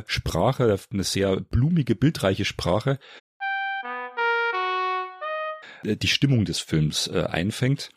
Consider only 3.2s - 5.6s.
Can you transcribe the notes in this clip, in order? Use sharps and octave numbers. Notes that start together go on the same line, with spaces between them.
G5
B3
A#4
F#4
D#5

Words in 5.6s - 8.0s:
äh, die Stimmung des Films äh, einfängt.